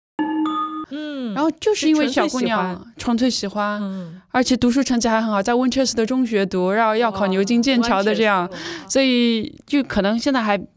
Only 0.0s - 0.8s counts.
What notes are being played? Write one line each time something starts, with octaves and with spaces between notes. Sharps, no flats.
D#4
D#6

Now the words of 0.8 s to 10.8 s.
嗯，然后就是因为小姑娘纯粹喜欢，嗯，而且读书成绩还很好，在温彻斯特中学读，然后要考牛津、剑桥的这样，所以就可能现在还